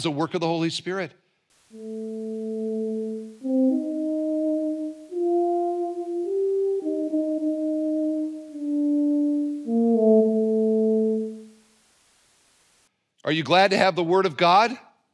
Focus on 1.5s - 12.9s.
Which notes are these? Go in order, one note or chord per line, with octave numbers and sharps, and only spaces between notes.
A3
C4
D#4
F4
G4
D#4
D#4
D#4
D4
A#3
A3
A3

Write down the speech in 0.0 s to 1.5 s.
a work of the Holy Spirit.